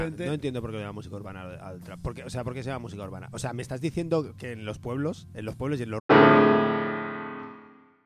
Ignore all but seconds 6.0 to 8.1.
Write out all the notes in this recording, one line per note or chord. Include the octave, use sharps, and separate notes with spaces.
F2 A2 D3 G#3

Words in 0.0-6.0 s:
repente- No entiendo por qué lo llama música urbana al, al trap. Porque, o sea, ¿por qué se llama música urbana? O sea, me estás diciendo que en los pueblos, en los pueblos y en lo